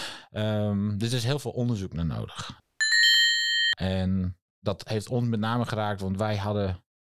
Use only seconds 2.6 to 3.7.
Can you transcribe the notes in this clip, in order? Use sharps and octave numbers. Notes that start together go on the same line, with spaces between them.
A6
A#6
G7
A#6